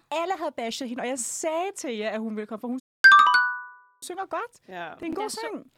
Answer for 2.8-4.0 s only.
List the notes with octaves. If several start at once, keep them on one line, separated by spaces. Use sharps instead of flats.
G6
D6
D#6
B5
F#6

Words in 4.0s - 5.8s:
synger godt. Ja. Det er en god så- sang.